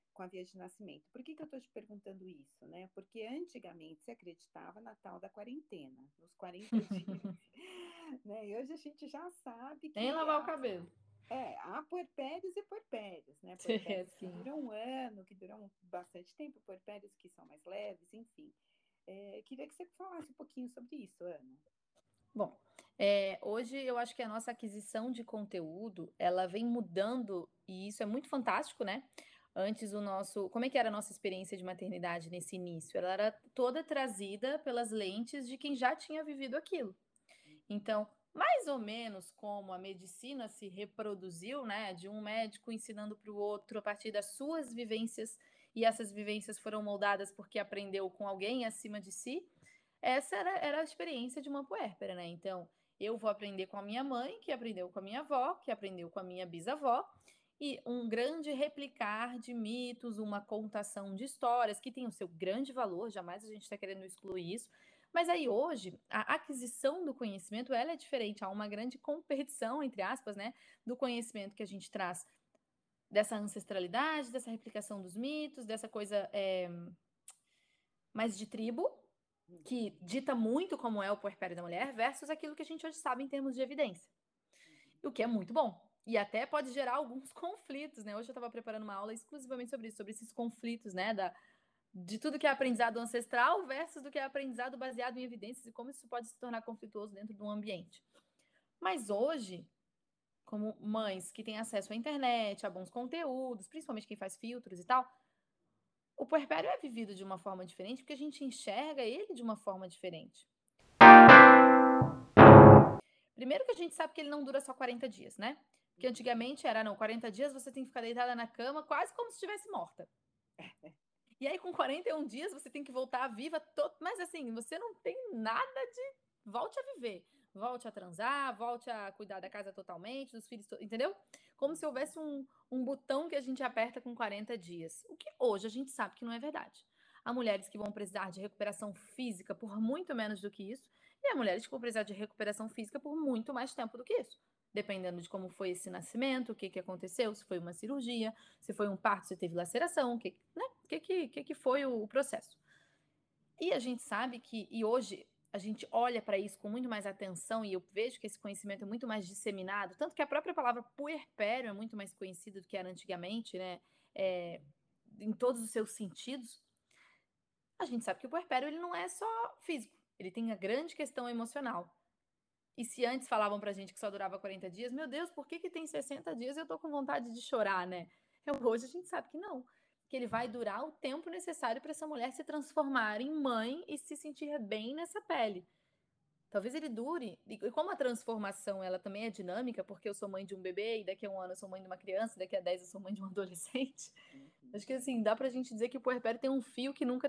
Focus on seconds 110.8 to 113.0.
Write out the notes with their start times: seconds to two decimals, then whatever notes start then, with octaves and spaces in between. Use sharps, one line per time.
111.01 A#3 D#4 F4 G4 D5 G5
111.29 C4 D4 E4 B4 C5 D5
112.37 G#1 C#2 A2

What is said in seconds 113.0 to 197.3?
Primeiro que a gente sabe que ele não dura só 40 dias, né? Porque antigamente era, não, 40 dias você tem que ficar deitada na cama quase como se estivesse morta. E aí, com 41 dias, você tem que voltar viva. To... Mas assim, você não tem nada de. Volte a viver. Volte a transar, volte a cuidar da casa totalmente, dos filhos, to... entendeu? Como se houvesse um, um botão que a gente aperta com 40 dias. O que hoje a gente sabe que não é verdade. há mulheres que vão precisar de recuperação física por muito menos do que isso, e há mulheres que vão precisar de recuperação física por muito mais tempo do que isso. Dependendo de como foi esse nascimento, o que, que aconteceu, se foi uma cirurgia, se foi um parto, se teve laceração, o que, né? que, que, que, que foi o, o processo. E a gente sabe que, e hoje a gente olha para isso com muito mais atenção e eu vejo que esse conhecimento é muito mais disseminado, tanto que a própria palavra puerpério é muito mais conhecida do que era antigamente, né? É, em todos os seus sentidos. A gente sabe que o puerpério ele não é só físico, ele tem a grande questão emocional. E se antes falavam pra gente que só durava 40 dias, meu Deus, por que, que tem 60 dias e eu tô com vontade de chorar, né? Hoje a gente sabe que não que ele vai durar o tempo necessário para essa mulher se transformar em mãe e se sentir bem nessa pele. Talvez ele dure. E como a transformação ela também é dinâmica, porque eu sou mãe de um bebê e daqui a um ano eu sou mãe de uma criança, daqui a dez eu sou mãe de um adolescente. Uhum. Acho que assim, dá pra gente dizer que o puerpério tem um fio que nunca